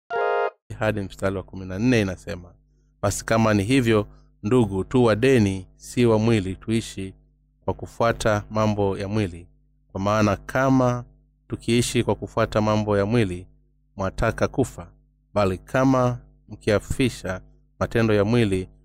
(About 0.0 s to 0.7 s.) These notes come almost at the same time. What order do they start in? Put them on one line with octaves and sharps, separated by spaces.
F5 A#4 G#4 C5 D#5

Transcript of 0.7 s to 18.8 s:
hadi mstari wa kumi na nne inasema basi kama ni hivyo ndugu tu wa deni si wa mwili tuishi kwa kufuata mambo ya mwili. Kwa maana kama tukiishi kwa kufuata mambo ya mwili mwataka kufa. Bali kama mkiafisha matendo ya mwili